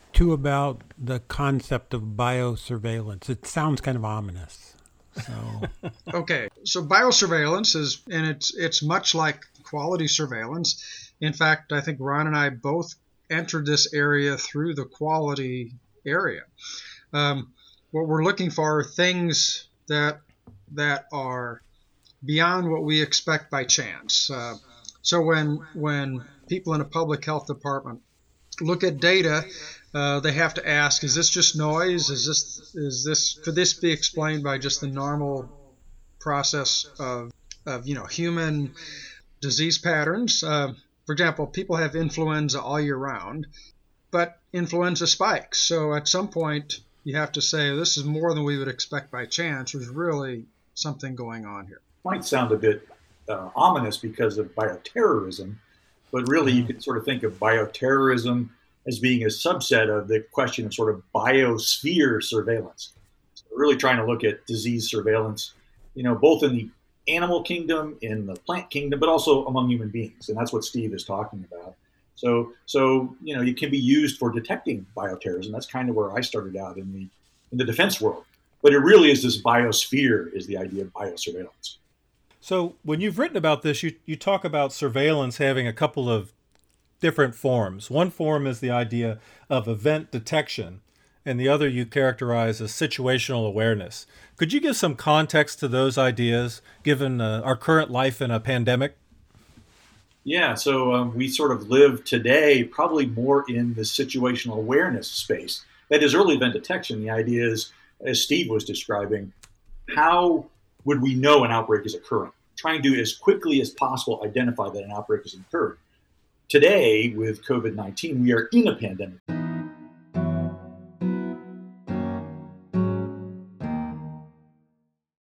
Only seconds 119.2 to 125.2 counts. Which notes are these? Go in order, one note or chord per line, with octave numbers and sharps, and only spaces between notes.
E3 B3 D#4
F#2 E3 B3 F#4 C#5
F#3 B3 E4
F#2 D#3 A#3 C#4 F#4
G#2 F#3 C#4
D#2 D#3 A#3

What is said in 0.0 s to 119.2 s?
to about the concept of biosurveillance? It sounds kind of ominous. So okay, so biosurveillance is and it's it's much like quality surveillance. In fact, I think Ron and I both entered this area through the quality area. Um, what we're looking for are things that that are beyond what we expect by chance. Uh, so when when people in a public health department look at data, uh, they have to ask: Is this just noise? Is this is this could this be explained by just the normal process of of you know human disease patterns? Uh, for example, people have influenza all year round, but influenza spikes. So at some point, you have to say this is more than we would expect by chance. There's really something going on here. Might sound a bit uh, ominous because of bioterrorism, but really you mm-hmm. can sort of think of bioterrorism as being a subset of the question of sort of biosphere surveillance. So really trying to look at disease surveillance, you know, both in the animal kingdom, in the plant kingdom, but also among human beings, and that's what Steve is talking about. So, so you know, it can be used for detecting bioterrorism. That's kind of where I started out in the in the defense world. But it really is this biosphere is the idea of biosurveillance. So when you've written about this, you, you talk about surveillance having a couple of different forms. One form is the idea of event detection, and the other you characterize as situational awareness. Could you give some context to those ideas, given uh, our current life in a pandemic? Yeah, so um, we sort of live today probably more in the situational awareness space. That is early event detection. The idea is, as Steve was describing, how would we know an outbreak is occurring? Trying to, as quickly as possible, identify that an outbreak has occurred. Today, with COVID 19, we are in a pandemic.